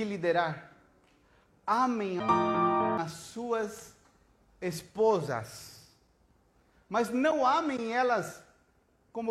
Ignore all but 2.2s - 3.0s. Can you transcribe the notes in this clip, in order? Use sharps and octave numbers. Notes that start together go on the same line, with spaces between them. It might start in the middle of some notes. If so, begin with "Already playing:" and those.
Already playing: A2 D#5 G5
F3 A#5 D6
F3
A2